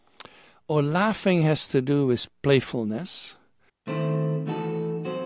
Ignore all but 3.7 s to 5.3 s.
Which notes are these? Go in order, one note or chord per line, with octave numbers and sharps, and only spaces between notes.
D#3 A3 C4 E4 C5
E3 A3 D#4 F#4 A4
F#3 C4 F#4 C5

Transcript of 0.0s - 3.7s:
Or laughing has to do with playfulness.